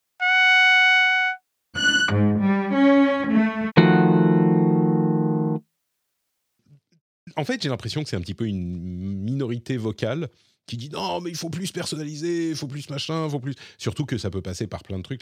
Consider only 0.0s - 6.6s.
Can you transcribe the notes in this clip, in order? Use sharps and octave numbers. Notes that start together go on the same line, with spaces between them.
F#5
F#6
G#2
G3
C#4
A3
D#3 F3 A3 F#4 F#5